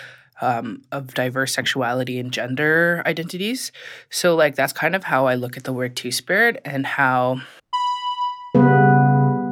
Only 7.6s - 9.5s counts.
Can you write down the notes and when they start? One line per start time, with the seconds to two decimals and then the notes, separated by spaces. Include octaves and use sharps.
7.73 B5
8.55 C#3 G3 B3 B4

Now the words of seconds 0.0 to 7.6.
um, of diverse sexuality and gender identities. So, like, that's kind of how I look at the word two spirit and how